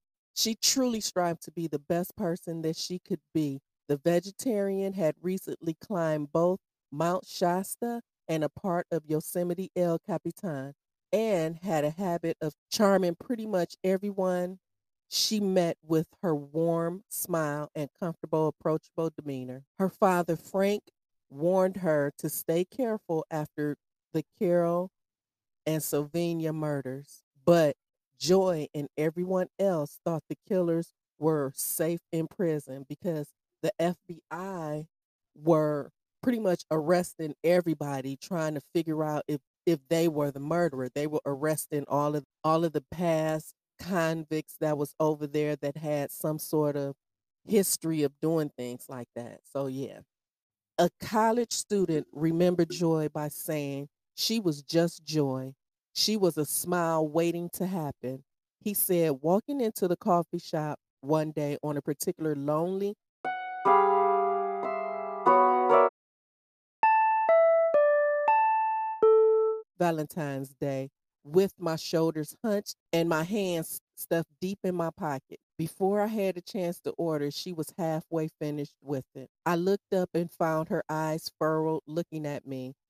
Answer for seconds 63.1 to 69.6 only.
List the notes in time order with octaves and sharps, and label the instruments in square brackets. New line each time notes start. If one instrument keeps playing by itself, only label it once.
[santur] F#5
G3 G4 G#4 F5
E5 C6
B3 F#4 B4 C#5
A#4 C#5 D5 E5
[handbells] A5
E5
D5
A5
A4